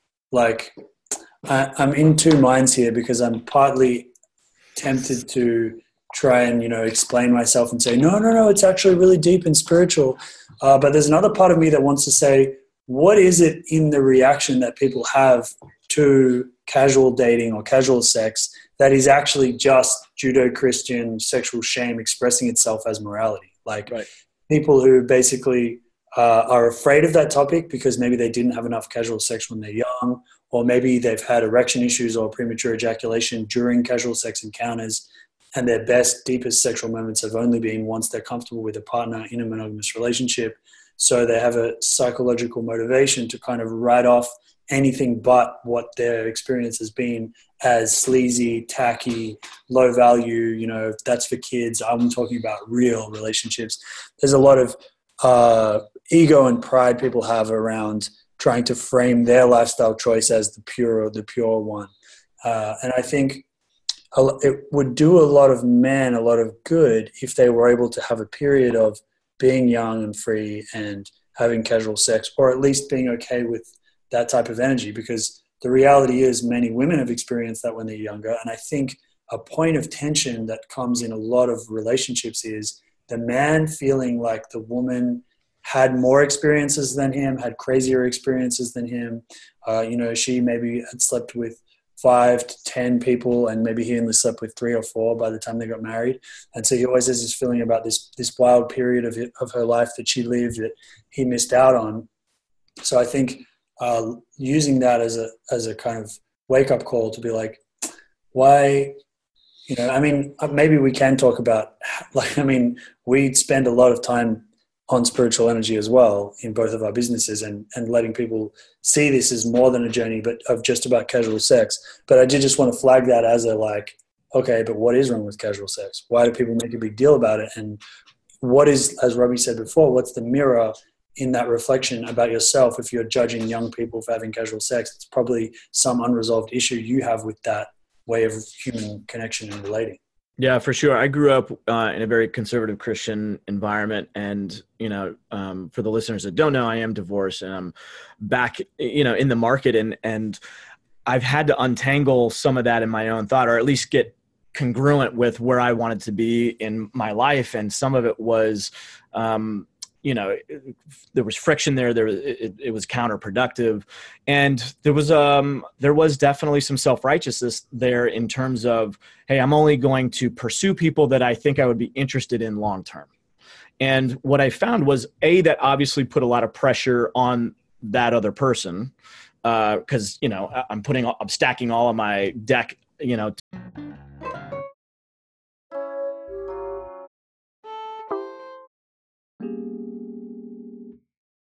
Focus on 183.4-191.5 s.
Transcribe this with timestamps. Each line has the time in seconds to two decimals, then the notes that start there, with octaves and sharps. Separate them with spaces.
183.53 A#1 F#3
183.75 G#1 D4
183.95 C#2
184.21 D#4 B4 C5
184.34 G1 G2 C3 F5
184.52 C#5
185.71 C#4 E4 C#5
186.28 G#1 G4
186.48 F#3 F4
187.65 A4
188.11 E4 G4 C5
189.40 G3 A#3 B3 C#4 G4 G#4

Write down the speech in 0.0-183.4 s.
like I, I'm in two minds here because I'm partly tempted to try and you know explain myself and say no no no it's actually really deep and spiritual. Uh, but there's another part of me that wants to say what is it in the reaction that people have to casual dating or casual sex that is actually just judeo-christian sexual shame expressing itself as morality? Like right. people who basically uh, are afraid of that topic because maybe they didn't have enough casual sex when they're young, or maybe they've had erection issues or premature ejaculation during casual sex encounters, and their best, deepest sexual moments have only been once they're comfortable with a partner in a monogamous relationship. So they have a psychological motivation to kind of write off anything but what their experience has been as sleazy, tacky, low value. You know, that's for kids. I'm talking about real relationships. There's a lot of uh, ego and pride people have around trying to frame their lifestyle choice as the pure the pure one. Uh, and I think it would do a lot of men a lot of good if they were able to have a period of being young and free and having casual sex, or at least being okay with that type of energy. Because the reality is, many women have experienced that when they're younger. And I think a point of tension that comes in a lot of relationships is the man feeling like the woman had more experiences than him, had crazier experiences than him. Uh, you know, she maybe had slept with five to ten people, and maybe he only slept with three or four by the time they got married. And so he always has this feeling about this this wild period of it, of her life that she lived that he missed out on. So I think uh, using that as a as a kind of wake up call to be like, why you know, I mean, uh, maybe we can talk about, like, I mean, we spend a lot of time on spiritual energy as well in both of our businesses and, and letting people see this as more than a journey, but of just about casual sex. But I did just want to flag that as a like, okay, but what is wrong with casual sex? Why do people make a big deal about it? And what is, as Robbie said before, what's the mirror in that reflection about yourself if you're judging young people for having casual sex? It's probably some unresolved issue you have with that way of human connection and relating. Yeah, for sure. I grew up uh, in a very conservative Christian environment, and you know, um, for the listeners that don't know, I am divorced, and I'm back, you know, in the market, and and I've had to untangle some of that in my own thought, or at least get congruent with where I wanted to be in my life, and some of it was um, you know there was friction there there it, it, was counterproductive. And there was um there was definitely some self-righteousness there in terms of hey i'm only going to pursue people that i think i would be interested in long term. And what i found was a that obviously put a lot of pressure on that other person uh, because uh, you know i'm putting i'm stacking all of my deck you know